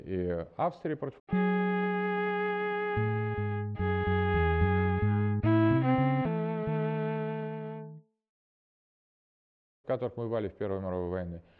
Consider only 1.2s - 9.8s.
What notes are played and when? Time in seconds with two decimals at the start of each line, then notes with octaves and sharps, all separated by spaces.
1.32 F#3 G#4
2.97 A2
3.37 G#2
3.78 F#2 G#4
4.07 F#2
4.34 E2
4.61 F#2
5.02 G#2
5.43 A2 E4
5.71 C3
5.85 C4
5.98 C#3
6.25 E3 A3
6.67 D#3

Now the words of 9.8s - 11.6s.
которых мы воевали в Первой мировой войне,